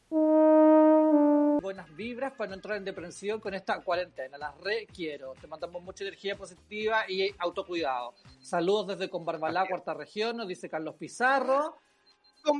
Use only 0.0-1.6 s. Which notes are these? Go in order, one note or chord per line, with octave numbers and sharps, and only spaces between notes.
D#4
D4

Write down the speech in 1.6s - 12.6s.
buenas vibras para no entrar en depresión con esta cuarentena. Las requiero. Te mandamos mucha energía positiva y autocuidado. Saludos desde Conbarbalá, cuarta región, nos dice Carlos Pizarro. Con